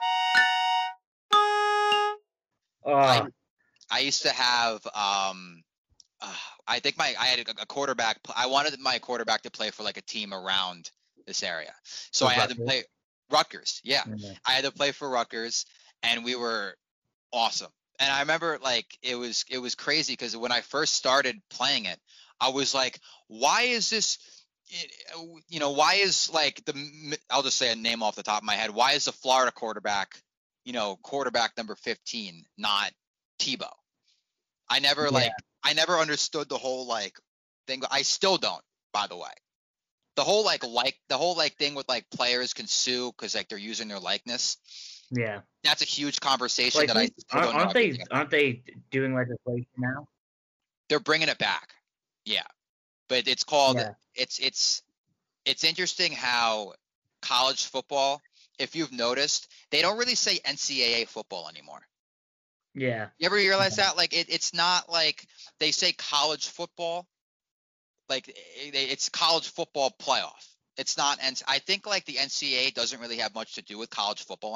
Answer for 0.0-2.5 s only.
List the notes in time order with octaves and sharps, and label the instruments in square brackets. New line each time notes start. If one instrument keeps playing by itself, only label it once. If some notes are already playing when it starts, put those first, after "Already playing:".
[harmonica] F#5 A#5
[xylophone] F#6 A6
[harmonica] G#4 [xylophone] D#6
[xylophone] F7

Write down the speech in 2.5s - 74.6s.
Oh, oh, I, I used to have um uh, I think my I had a, a quarterback I wanted my quarterback to play for like a team around this area. So I had to play Rutgers. Yeah. yeah. I had to play for Rutgers and we were awesome. And I remember like it was it was crazy because when I first started playing it, I was like, why is this it- you know, why is like the I'll just say a name off the top of my head. Why is the Florida quarterback, you know, quarterback number 15 not Tebow? I never Yeah. like I never understood the whole like thing. I still don't, by the way. The whole like like the whole like thing with like players can sue because like they're using their likeness. yeah. That's a huge conversation Like, that I aren't, aren't they aren't they doing legislation now? They're bringing it back, yeah. But it's called Yeah. it's it's it's interesting how college football. If you've noticed, they don't really say NCAA football anymore. Yeah. You ever realize that? Like it, it's not like they say college football. Like it, it's college football playoff. It's not. And I think like the NCAA doesn't really have much to do with college football